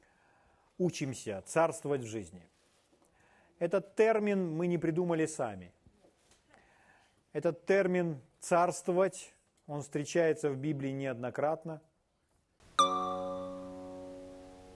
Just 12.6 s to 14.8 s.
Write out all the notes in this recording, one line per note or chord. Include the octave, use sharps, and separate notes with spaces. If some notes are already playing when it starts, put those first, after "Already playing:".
F#2 D6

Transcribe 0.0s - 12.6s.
учимся царствовать в жизни. Этот термин мы не придумали сами. Этот термин «царствовать», он встречается в Библии неоднократно.